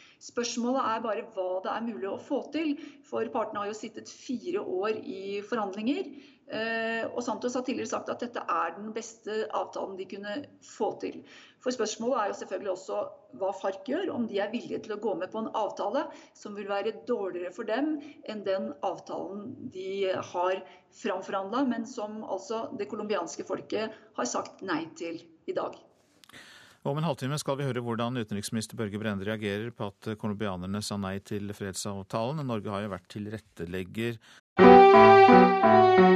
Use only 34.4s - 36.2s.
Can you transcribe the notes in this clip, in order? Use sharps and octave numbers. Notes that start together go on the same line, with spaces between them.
F#3 B3 G4
A2
F#3 B3
A2 F#4
F#3